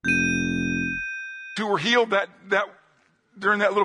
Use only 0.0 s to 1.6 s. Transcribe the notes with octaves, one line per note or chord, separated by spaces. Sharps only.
F1 G6 D#7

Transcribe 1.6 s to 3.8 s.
who were healed that, that during that little